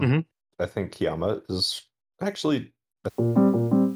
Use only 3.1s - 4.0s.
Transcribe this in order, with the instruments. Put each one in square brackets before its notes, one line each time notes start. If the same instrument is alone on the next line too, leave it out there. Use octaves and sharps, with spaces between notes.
[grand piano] A#2
G3 C4
A#2
G3 C4